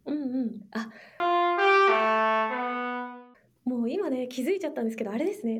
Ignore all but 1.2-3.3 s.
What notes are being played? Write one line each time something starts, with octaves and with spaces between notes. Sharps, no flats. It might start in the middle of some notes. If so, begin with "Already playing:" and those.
Already playing: F4
G4
A3
B3